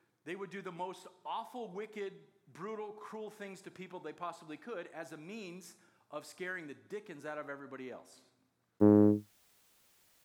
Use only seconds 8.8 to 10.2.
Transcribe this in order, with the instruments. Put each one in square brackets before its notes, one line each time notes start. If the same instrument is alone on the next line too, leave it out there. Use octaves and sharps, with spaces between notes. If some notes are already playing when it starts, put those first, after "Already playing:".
Already playing: [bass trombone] G#2